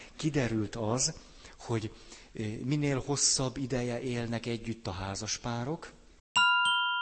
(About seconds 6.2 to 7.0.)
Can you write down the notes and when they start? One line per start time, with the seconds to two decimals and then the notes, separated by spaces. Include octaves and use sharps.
6.36 B5 F6 F7
6.65 G7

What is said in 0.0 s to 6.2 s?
Kiderült az, hogy minél hosszabb ideje élnek együtt a házaspárok,